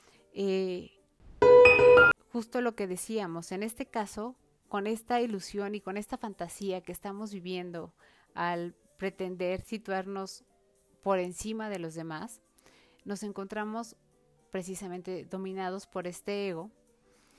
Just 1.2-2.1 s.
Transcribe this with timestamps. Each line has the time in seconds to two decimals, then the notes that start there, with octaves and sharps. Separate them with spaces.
1.42 B4
1.65 D#7
1.79 B4
1.97 F6